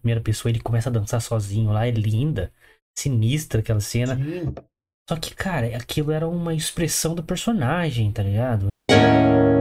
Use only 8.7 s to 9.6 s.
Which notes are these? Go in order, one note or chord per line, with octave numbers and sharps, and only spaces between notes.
D#2 A2 C#4 A#4 D#5 F#5